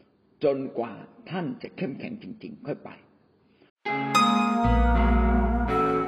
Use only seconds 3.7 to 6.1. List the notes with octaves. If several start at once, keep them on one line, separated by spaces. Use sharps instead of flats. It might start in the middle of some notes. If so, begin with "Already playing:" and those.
C#3 A3 G#4
G#3 A#3 D#6
A#1 B3
F#3 G#3
E2 C#4 F#4 A4